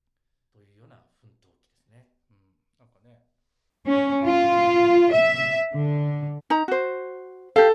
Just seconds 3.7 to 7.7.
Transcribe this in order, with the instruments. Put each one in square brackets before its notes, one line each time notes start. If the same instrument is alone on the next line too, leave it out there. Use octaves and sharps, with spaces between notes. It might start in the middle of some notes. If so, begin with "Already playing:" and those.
[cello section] C#4
F4
E5
D3
[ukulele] D#4 A#5
F#4 C5
[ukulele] G4 F5 [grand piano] A4